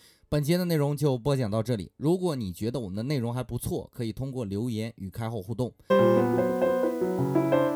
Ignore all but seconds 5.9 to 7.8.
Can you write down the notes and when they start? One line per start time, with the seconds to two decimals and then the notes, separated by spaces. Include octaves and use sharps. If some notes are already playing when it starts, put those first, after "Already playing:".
Already playing: G3 C5
5.99 A#2
6.16 B3
6.33 F#3 C5
6.49 B3
6.62 B3 C5
6.83 E4 B4
7.01 F#3
7.18 C#3
7.35 E4
7.52 D4 C5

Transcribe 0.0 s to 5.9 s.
本节的内容就播讲到这里。如果你觉得我们的内容还不错，可以通过留言与开号互动，